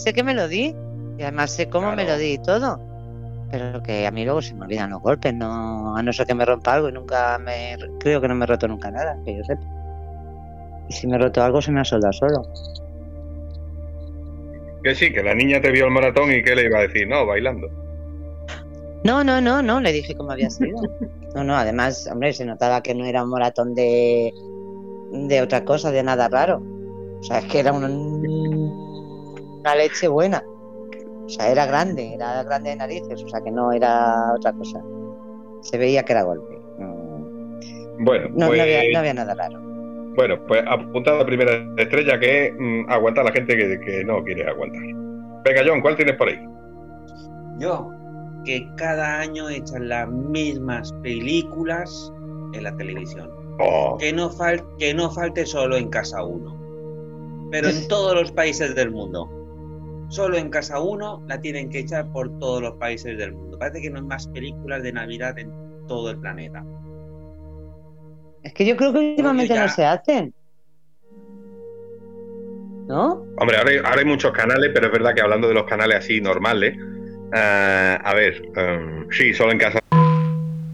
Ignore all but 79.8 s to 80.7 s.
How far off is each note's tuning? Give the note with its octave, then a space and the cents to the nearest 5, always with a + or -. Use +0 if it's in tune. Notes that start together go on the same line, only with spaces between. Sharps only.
D#3 +35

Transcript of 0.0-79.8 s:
sé que me lo di. Y además sé cómo me lo di y todo. Pero que a mí luego se me olvidan los golpes, no, a no ser que me rompa algo y nunca me. Creo que no me he roto nunca nada, que yo sepa. Y si me he roto algo se me ha soldado solo. que sí, que la niña te vio el maratón y que le iba a decir, no, bailando. No, no, no, no, le dije cómo había sido. No, no, además, hombre, se notaba que no era un maratón de, de otra cosa, de nada raro. O sea, es que era una, una leche buena. O sea, era grande, era grande de narices, o sea, que no era otra cosa. Se veía que era golpe. No, Bueno, no, pues, no había, no había nada raro. bueno, pues apuntada la primera estrella que es mm, aguantar a la gente que, que no quiere aguantar. Venga, John, ¿cuál tienes por ahí? Yo, que cada año echan las mismas películas en la televisión. Oh, Que no, fal- que no falte solo en casa uno, pero en todos los países del mundo. solo en casa uno la tienen que echar por todos los países del mundo. Parece que no hay más películas de Navidad en todo el planeta. Es que yo creo que últimamente ya- no se hacen. ¿No? Hombre, ahora hay, ahora hay muchos canales, pero es verdad que hablando de los canales así normales, eh, a ver, em, sí, solo en casa